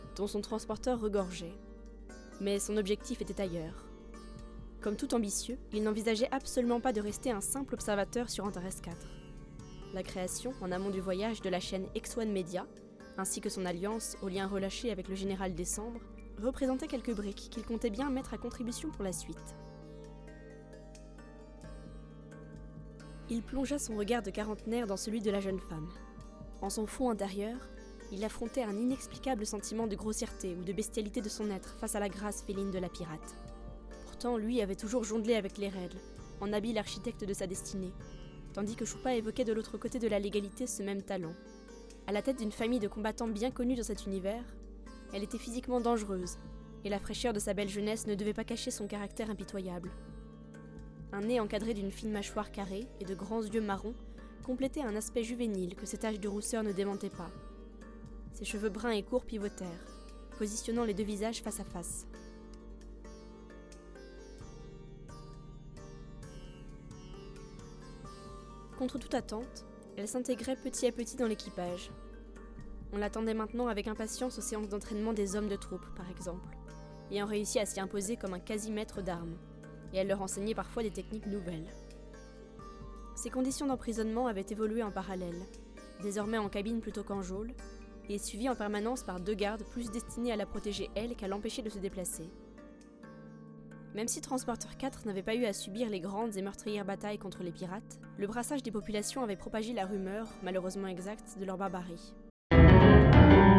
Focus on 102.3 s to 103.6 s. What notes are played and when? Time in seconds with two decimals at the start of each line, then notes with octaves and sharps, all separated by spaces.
102.51 A1 D#2 C3 E3
102.68 A2 F#3
102.80 C#2 F#2 G#3 C4
103.01 D1
103.14 F2 A#2 D4
103.30 A#1 F#3 G3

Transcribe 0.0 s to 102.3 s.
dont son transporteur regorgeait. Mais son objectif était ailleurs. Comme tout ambitieux, il n'envisageait absolument pas de rester un simple observateur sur Antares 4. La création, en amont du voyage, de la chaîne X1 Media, ainsi que son alliance aux liens relâchés avec le général Décembre, représentait quelques briques qu'il comptait bien mettre à contribution pour la suite. Il plongea son regard de quarantenaire dans celui de la jeune femme. En son fond intérieur, il affrontait un inexplicable sentiment de grossièreté ou de bestialité de son être face à la grâce féline de la pirate. Lui avait toujours jonglé avec les règles, en habile architecte de sa destinée, tandis que Choupa évoquait de l'autre côté de la légalité ce même talent. À la tête d'une famille de combattants bien connus dans cet univers, elle était physiquement dangereuse, et la fraîcheur de sa belle jeunesse ne devait pas cacher son caractère impitoyable. Un nez encadré d'une fine mâchoire carrée et de grands yeux marrons complétait un aspect juvénile que ses taches de rousseur ne démentaient pas. Ses cheveux bruns et courts pivotèrent, positionnant les deux visages face à face. Contre toute attente, elle s'intégrait petit à petit dans l'équipage. On l'attendait maintenant avec impatience aux séances d'entraînement des hommes de troupe, par exemple, ayant réussi à s'y imposer comme un quasi-maître d'armes, et elle leur enseignait parfois des techniques nouvelles. Ses conditions d'emprisonnement avaient évolué en parallèle, désormais en cabine plutôt qu'en geôle, et suivies en permanence par deux gardes plus destinés à la protéger elle qu'à l'empêcher de se déplacer. Même si Transporteur 4 n'avait pas eu à subir les grandes et meurtrières batailles contre les pirates, le brassage des populations avait propagé la rumeur, malheureusement exacte, de leur barbarie.